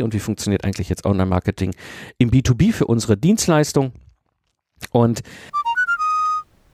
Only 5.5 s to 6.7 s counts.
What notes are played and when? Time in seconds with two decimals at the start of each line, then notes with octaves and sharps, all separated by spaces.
5.54 D6
5.65 A#5
5.76 F#6
5.87 F6
5.98 D#6